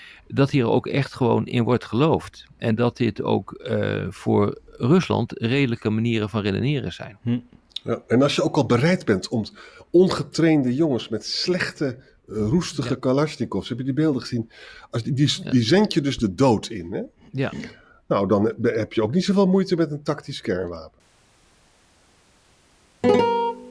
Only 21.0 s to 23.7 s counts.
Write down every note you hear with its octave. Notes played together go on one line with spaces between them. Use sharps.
B3
G#4
B3
A#4